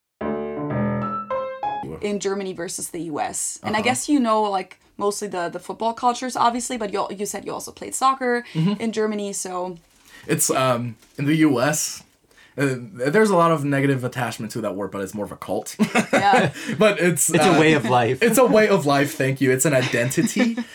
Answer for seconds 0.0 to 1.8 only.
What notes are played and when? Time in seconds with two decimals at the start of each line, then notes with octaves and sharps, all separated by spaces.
0.21 D2
0.57 D3
0.70 E1
1.02 E6
1.30 C5
1.63 G#5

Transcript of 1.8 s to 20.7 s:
in Germany versus the US? And I Uh-huh. guess you know like mostly the the football cultures obviously, but you you said you also played soccer Mm-hmm. in Germany, so It's um in the U.S. Uh, there's a lot of negative attachment to that word, but it's more of a cult. yeah. but it's It's uh, a way of life. it's a way of life. Thank you. It's an identity.